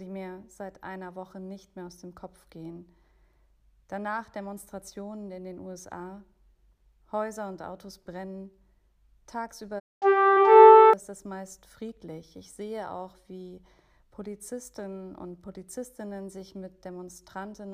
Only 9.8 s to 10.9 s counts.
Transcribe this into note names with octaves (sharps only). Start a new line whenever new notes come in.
G4
A4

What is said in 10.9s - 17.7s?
ist es meist friedlich. Ich sehe auch, wie Polizistinnen und Polizistinnen sich mit Demonstrantinnen